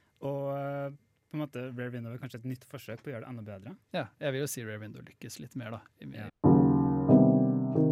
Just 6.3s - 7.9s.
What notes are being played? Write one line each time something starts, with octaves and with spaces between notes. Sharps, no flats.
D#2 C#3 F#3
C3 D#3 G3 B3 D4
C3 D#3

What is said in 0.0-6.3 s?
Og eh, på en måte Rare Window er kanskje et nytt forsøk på å gjøre det enda bedre. Ja, jeg vil jo si Rare Window lykkes litt mer, da, i, min, Ja.